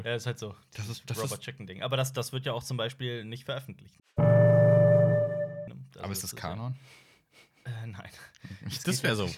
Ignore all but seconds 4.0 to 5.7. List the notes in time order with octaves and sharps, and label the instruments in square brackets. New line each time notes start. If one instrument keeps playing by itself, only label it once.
[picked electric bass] A#2 C#3 E3 [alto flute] D5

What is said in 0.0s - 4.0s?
Ja, ist halt so. Das ist- das Robert ist- Chicken-Ding. Aber das, das wird ja auch zum Beispiel nicht veröffentlicht.